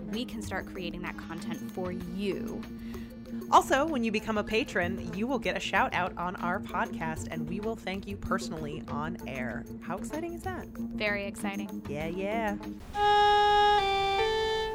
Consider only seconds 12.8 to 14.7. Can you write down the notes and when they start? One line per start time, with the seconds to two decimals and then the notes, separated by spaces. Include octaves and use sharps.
12.97 G#4
13.78 G4
14.18 A4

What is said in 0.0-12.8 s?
we can start creating that content for you. Also, when you become a patron, you will get a shout out on our podcast and we will thank you personally on air. How exciting is that? Very exciting. Yeah, yeah.